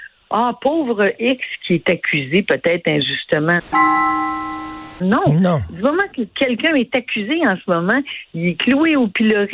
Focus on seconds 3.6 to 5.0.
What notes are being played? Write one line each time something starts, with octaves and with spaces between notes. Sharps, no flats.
D#4 G5 G#5 C6 E6 B6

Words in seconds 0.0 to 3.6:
Ah, pauvre X qui est accusé peut-être injustement.